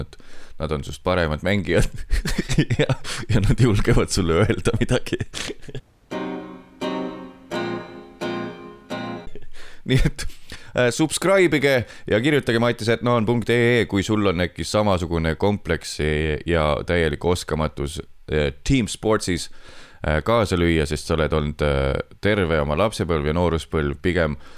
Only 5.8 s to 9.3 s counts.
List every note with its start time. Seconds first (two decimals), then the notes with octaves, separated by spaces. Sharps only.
6.11 C3 F#3 C4 D#4
6.81 C3 F#3 C4 D#4
7.51 A#2 F3 G#3 C4
8.21 A#2 F3 G#3 C4
8.90 A#2 F3 G#3 C4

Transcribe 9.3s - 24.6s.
Nii et Äh, subscribe ige ja kirjutage mattisetnoon.ee, kui sul on äkki samasugune kompleks ja täielik oskamatus äh, team sportsis. äh, kaasa lüüa, sest sa oled olnud terve oma lapsepõlv ja nooruspõlv, pigem